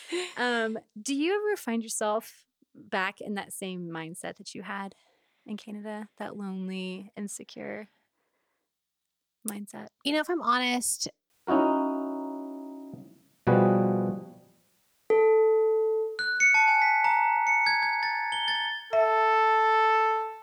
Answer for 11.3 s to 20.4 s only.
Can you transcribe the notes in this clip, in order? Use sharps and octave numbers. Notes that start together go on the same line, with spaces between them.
C#4 D#4 E4 F#4 A#4
B2 F3 G3 F#4 G#4 B4
A4
F#6
C#7
A5
G#5
B6
A#5
C#7
G#6
G#6
A6
G7
A6
A4 E5